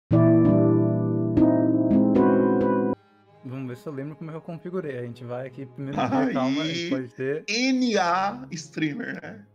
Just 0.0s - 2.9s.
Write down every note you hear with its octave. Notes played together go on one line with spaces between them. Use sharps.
A#2 E3 E4 D5
G3 D4
C4 D#4 E4
G#3 C4
C4 C#4 F#4 B4 C5
B4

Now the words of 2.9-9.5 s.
Vamos ver se eu lembro como é que eu configurei. A gente vai aqui primeiro com calma, a gente pode ter. NA Streamer, né?